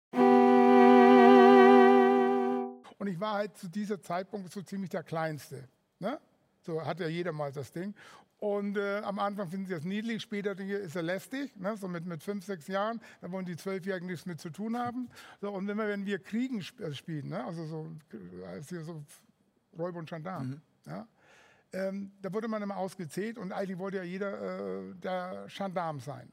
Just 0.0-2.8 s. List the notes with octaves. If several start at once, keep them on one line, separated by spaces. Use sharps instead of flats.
B3 G4